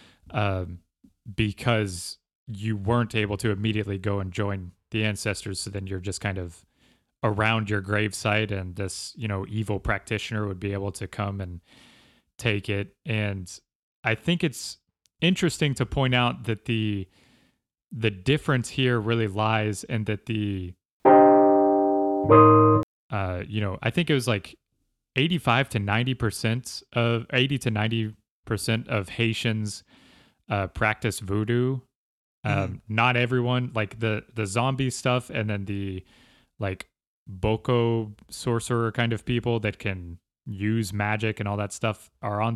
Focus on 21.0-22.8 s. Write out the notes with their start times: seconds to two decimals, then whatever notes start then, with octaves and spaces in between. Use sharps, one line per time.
21.05 D4 G4 C5 D#5 G5 A#5
22.28 A2 D#4 A#4 C#5 C6 D#6